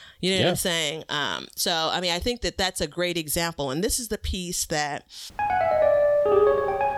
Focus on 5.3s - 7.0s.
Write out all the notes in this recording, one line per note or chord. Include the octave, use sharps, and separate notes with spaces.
G#5
F#5
E5
D#5
D5
G#4
G4
G#4
C#5
C#5
G5
G#5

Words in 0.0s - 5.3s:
You know what i'm saying? Um, so i mean i think that that's a great example. And this is the piece that